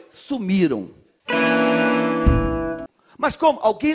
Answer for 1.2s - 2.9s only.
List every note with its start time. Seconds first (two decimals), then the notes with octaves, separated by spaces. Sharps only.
1.30 A#3 C#4 D4 E4 B4
2.26 C#4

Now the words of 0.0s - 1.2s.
Sumiram.